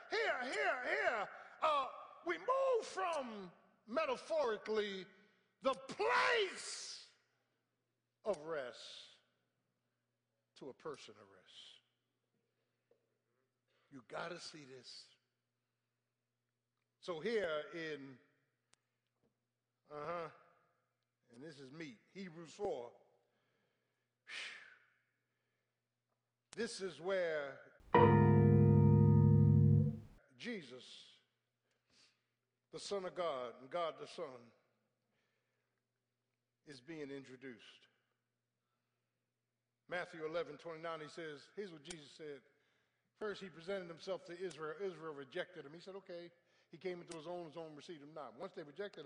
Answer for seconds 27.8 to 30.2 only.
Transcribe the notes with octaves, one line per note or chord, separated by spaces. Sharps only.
D2 G#2 B3 F4 A#4 B5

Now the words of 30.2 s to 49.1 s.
Jesus, the Son of God, and God the Son, is being introduced. Matthew 11, 29, he says, here's what Jesus said. First, he presented himself to Israel. Israel rejected him. He said, okay, he came into his own, his own received him not. Once they rejected